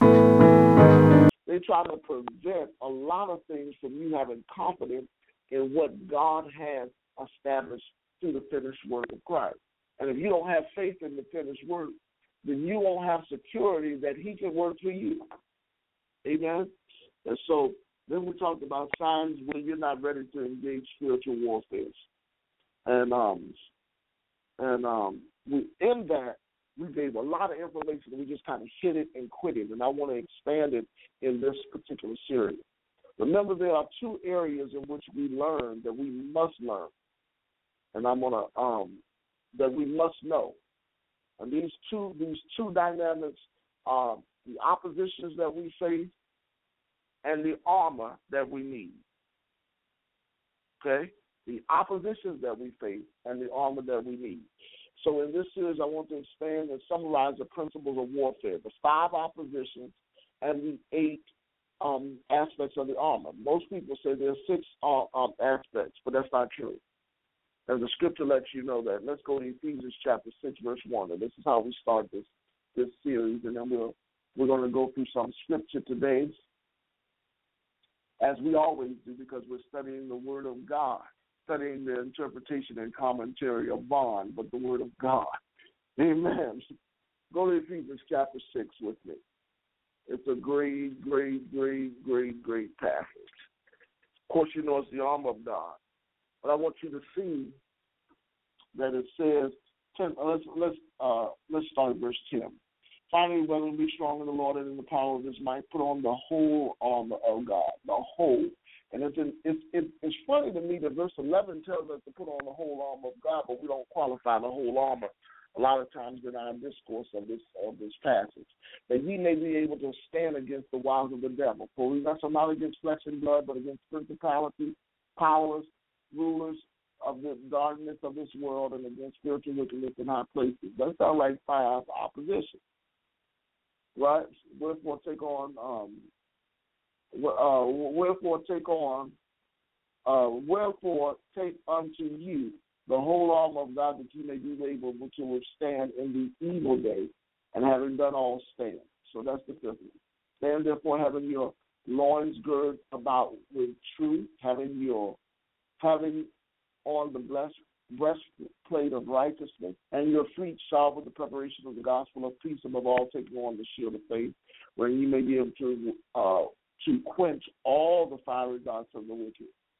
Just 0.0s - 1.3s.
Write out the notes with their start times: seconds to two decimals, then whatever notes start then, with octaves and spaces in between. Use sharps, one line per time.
0.01 A2 E3 B3
0.39 A2 E3
0.77 G#2 D#3 B3
1.11 D4